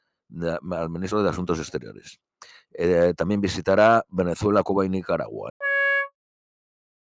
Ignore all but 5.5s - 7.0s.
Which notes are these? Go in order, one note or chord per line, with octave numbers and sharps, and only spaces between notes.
C#5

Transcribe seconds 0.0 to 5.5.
al ministro de Asuntos Exteriores. Eh, también visitará Venezuela, Cuba y Nicaragua.